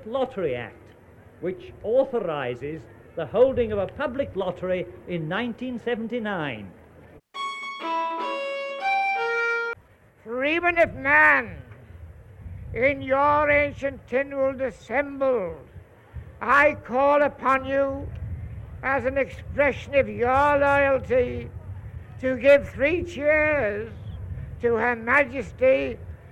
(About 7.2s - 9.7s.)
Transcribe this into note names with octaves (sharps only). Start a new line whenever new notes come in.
C#6
E4
C#5
G5
A#4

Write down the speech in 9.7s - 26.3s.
Freeman of man, in your ancient Tynwald assembled, I call upon you as an expression of your loyalty to give three cheers to Her Majesty